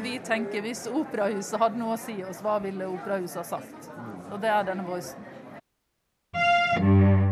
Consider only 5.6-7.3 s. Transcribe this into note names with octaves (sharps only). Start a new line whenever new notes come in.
F5
G2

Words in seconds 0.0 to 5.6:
vi tenker hvis Operahuset hadde noe å si oss, hva ville Operahuset ha sagt? Og det er denne voicen.